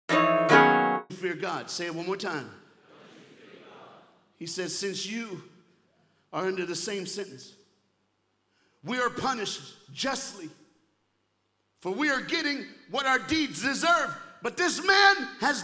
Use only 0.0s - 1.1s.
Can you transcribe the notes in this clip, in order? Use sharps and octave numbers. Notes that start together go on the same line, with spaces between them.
F2 E3 D4 D#4 C#5
D#3 F#3 A#3 B3 C#4 G#4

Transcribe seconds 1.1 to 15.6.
fear God? Say it one more time. He says, Since you are under the same sentence, we are punished justly, for we are getting what our deeds deserve. But this man has